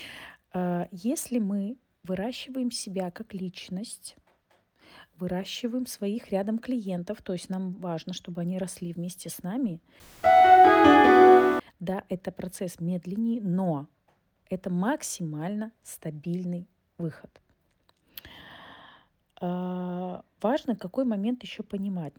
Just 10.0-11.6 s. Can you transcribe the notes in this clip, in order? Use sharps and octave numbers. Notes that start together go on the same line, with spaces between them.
E5 F#5
F#4
E4 G#4
D4
B3 F#4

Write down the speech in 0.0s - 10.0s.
А, если мы выращиваем себя как личность, выращиваем своих рядом клиентов, то есть нам важно, чтобы они росли вместе с нами.